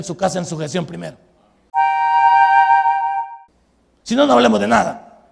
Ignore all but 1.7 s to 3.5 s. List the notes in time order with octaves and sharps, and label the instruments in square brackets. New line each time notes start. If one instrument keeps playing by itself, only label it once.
[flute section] G5 A#5